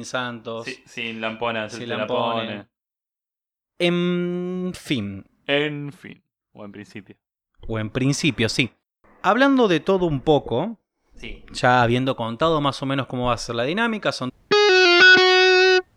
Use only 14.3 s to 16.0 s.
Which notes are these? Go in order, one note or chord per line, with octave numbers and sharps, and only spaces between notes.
G#4
F#4
F4
F#4
F#4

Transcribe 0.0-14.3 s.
Santos. Sí, sin lamponas, Sin lampones. lampones. En fin. En fin. O en principio. O en principio, sí. Hablando de todo un poco, Sí. Ya habiendo contado más o menos cómo va a ser la dinámica, son